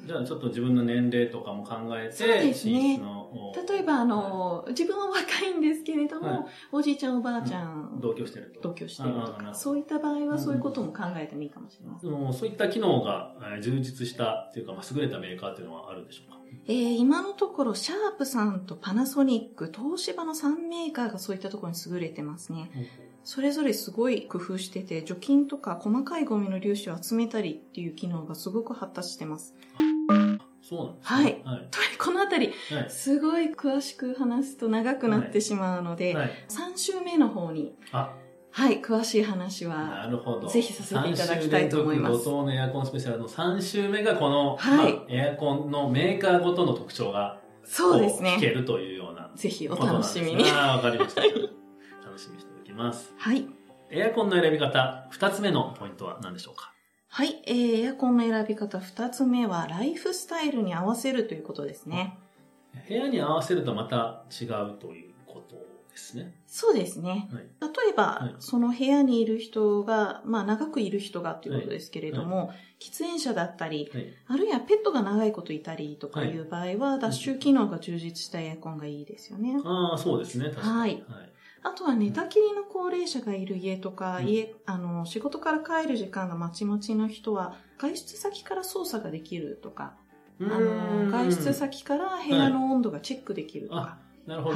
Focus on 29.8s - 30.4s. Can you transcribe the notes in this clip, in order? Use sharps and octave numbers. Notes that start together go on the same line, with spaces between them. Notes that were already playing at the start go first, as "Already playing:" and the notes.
Already playing: D#4
G#3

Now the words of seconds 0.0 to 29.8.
じゃあちょっと自分の年齢とかも考えて、そうですね。寝室の例えばあの、自分は若いんですけれども、はい。おじいちゃんおばあちゃん、同居してると。同居してるとか、そういった場合はそういうことも考えてもいいかもしれません。そのそういった機能がえー充実したっていうか、まあ、優れたメーカーっていうのはあるんでしょうか？えー今のところ、シャープさんとパナソニック、東芝の3メーカーがそういったところに優れてますね。それぞれすごい工夫してて、除菌とか細かいゴミの粒子を集めたりっていう機能がすごく発達してます。